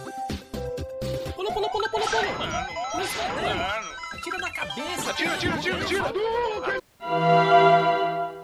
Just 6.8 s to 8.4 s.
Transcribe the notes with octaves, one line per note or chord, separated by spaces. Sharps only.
E3 G4 F5 B5